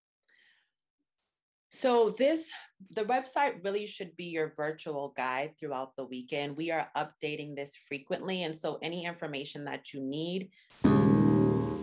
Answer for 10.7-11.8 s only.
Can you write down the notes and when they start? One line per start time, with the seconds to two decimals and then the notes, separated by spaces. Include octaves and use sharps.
10.84 D#1 D#2 C#3 G#3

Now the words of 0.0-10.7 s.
So this, the website really should be your virtual guide throughout the weekend. We are updating this frequently. And so any information that you need,